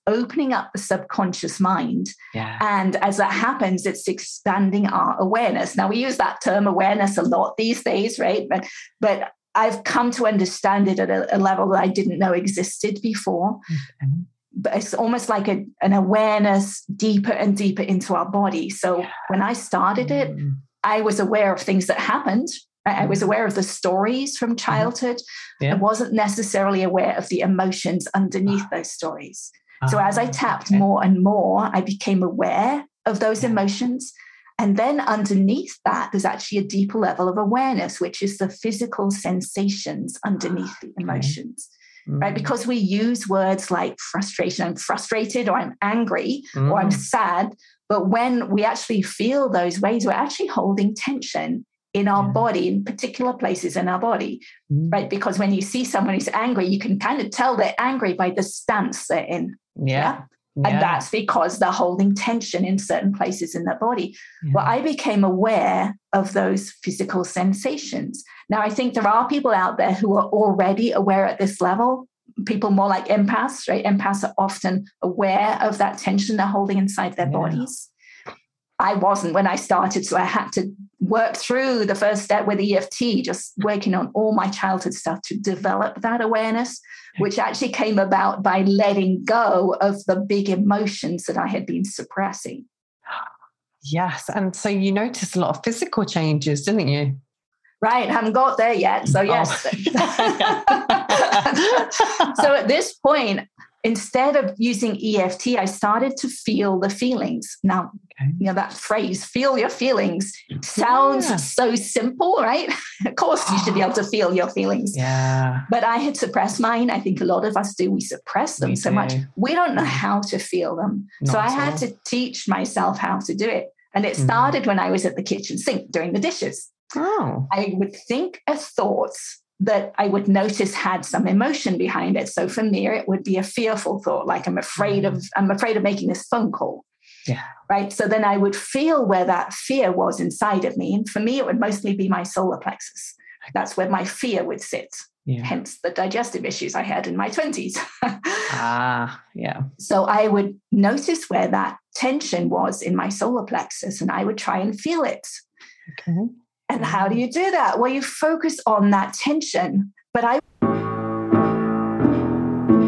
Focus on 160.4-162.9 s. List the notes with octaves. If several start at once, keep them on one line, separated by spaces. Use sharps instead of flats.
A1 A2 A3
A1 A2 A3 E4
E1 E2 E3 D4
A2 E3 A3 E4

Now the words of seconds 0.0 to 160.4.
opening up the subconscious mind. Yeah. And as that happens, it's expanding our awareness. Now we use that term awareness a lot these days, right? But but I've come to understand it at a, a level that I didn't know existed before. Okay but it's almost like a, an awareness deeper and deeper into our body. So when I started it, mm. I was aware of things that happened, I was aware of the stories from childhood. Yeah. I wasn't necessarily aware of the emotions underneath those stories. So as I ah, tapped okay. more and more, I became aware of those emotions. And then underneath that, there's actually a deeper level of awareness, which is the physical sensations underneath the emotions. Mm. Right? Because we use words like frustration, I'm frustrated, or I'm angry, mm. or I'm mm. sad. But when we actually feel those ways, we're actually holding tension in our yeah. body, in particular places in our body, mm. right? Because when you see someone who's angry, you can kind of tell they're angry by the stance they're in. Yeah. yeah? And that's because they're holding tension in certain places in their body. Yeah. Well, I became aware of those physical sensations. Now, I think there are people out there who are already aware at this level. People more like empaths, right? Empaths are often aware of that tension they're holding inside their yeah. bodies. I wasn't when I started, so I had to work through the first step with EFT, just working on all my childhood stuff to develop that awareness which actually came about by letting go of the big emotions that I had been suppressing. Yes. And so you noticed a lot of physical changes, didn't you? Right. Haven't got there yet. So, oh. yes. Oh. so at this point, instead of using EFT, I started to feel the feelings. Now, okay. you know, that phrase, feel your feelings, sounds yeah. so simple, right? of course, you should be able to feel your feelings. Yeah. But I had suppressed mine. I think a lot of us do. We suppress them we so do. much. We don't know mm. how to feel them. Not so I had all. to teach myself how to do it. And it mm. started mm. when I was at the kitchen sink doing the dishes. Oh. I would think a thought that I would notice had some emotion behind it. So for me, it would be a fearful thought, like I'm afraid of I'm afraid of making this phone call. Yeah. Right. So then I would feel where that fear was inside of me. And for me, it would mostly be my solar plexus. That's where my fear would sit. Yeah. Hence the digestive issues I had in my 20s. ah, yeah. So I would notice where that tension was in my solar plexus and I would try and feel it. Okay. And how do you do that? Well, you focus on that tension. But I